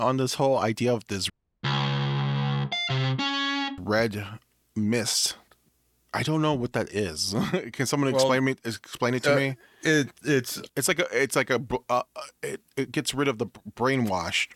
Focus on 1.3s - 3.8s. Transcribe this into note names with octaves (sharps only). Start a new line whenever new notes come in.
C#2
F5
C3
C#4